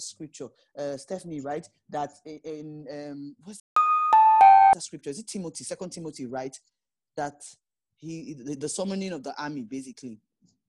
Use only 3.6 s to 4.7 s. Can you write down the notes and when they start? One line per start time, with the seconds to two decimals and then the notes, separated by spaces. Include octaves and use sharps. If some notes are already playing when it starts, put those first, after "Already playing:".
3.76 D#6
4.13 A5
4.41 G5